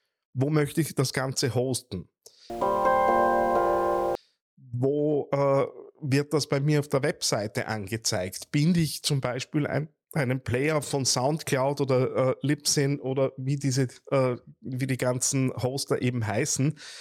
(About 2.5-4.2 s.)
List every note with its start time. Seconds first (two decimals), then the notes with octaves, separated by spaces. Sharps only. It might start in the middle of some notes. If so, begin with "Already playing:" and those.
Already playing: A#2
2.61 G3 C5
2.85 C5
3.08 A#2
3.55 A#2